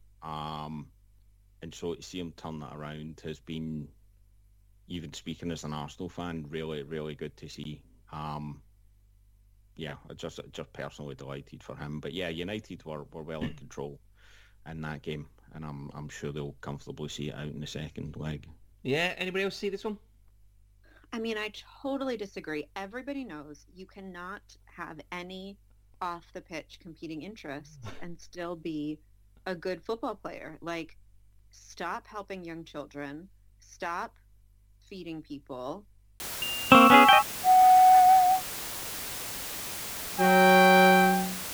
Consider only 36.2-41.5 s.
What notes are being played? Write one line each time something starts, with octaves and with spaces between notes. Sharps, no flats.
F7
A#3 C4 C#6 E6 E7
B3 C#4 G#4 G#5 B6
D#5 G5
F#5
F#3 G5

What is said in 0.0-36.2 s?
Um, and so to see him turn that around has been, even speaking as an Arsenal fan, really really good to see. Um, yeah, just just personally delighted for him. But yeah, United were, were well in control in that game, and I'm I'm sure they'll comfortably see it out in the second leg. Yeah, anybody else see this one? I mean, I totally disagree. Everybody knows you cannot have any off the pitch competing interests and still be a good football player. Like, stop helping young children, stop feeding people,